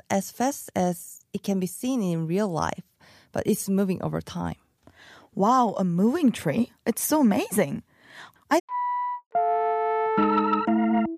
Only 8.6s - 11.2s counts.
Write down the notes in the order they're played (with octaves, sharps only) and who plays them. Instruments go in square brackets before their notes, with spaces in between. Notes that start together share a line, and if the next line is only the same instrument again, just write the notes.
[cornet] B5
[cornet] A4 [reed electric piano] F5
[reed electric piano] G#3 D#4 [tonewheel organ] A#5 E6
[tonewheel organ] A3 F5 A#5 [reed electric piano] E4